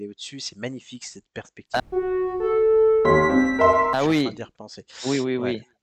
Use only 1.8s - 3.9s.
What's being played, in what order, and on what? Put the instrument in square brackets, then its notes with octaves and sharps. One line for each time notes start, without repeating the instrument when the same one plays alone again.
[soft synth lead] F#4
A4
[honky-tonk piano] D#2 C#5 C6 [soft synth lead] B6
[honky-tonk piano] C4
A#4 E5 C6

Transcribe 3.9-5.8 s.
Ah oui. d'y repenser. Oui, oui, Ouais, oui.